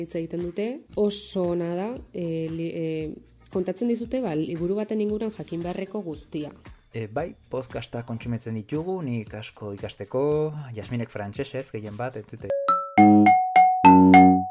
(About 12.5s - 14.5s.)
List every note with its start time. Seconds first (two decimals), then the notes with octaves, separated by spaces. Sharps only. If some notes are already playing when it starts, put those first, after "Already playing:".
Already playing: C#5
12.68 E6
12.98 G#2 F#5
13.26 F#5
13.56 F#5
13.84 F#2 A5
14.14 F#5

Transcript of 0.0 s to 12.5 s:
hitz egiten dute. Oso ona da e, li, e, kontatzen dizute ba, liburu baten inguran jakin beharreko guztia E, bai, podcasta kontsumitzen ditugu, nik asko ikasteko, jasminek frantsesez gehien bat entzute